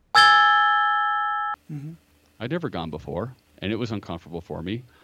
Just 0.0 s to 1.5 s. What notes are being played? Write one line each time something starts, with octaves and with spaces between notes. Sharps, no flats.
G#5 E6 G#6 A6 G7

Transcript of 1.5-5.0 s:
Mm-hmm. I'd never gone before, and it was uncomfortable for me.